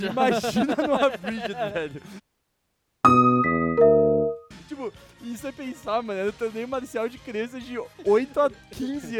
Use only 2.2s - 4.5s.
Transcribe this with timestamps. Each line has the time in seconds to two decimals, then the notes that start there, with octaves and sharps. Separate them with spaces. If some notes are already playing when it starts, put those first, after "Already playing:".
3.05 B2 D#6
3.44 E2 B6
3.77 D2 A#4 E5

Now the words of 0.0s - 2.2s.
Já. Imagina no Abridged, velho.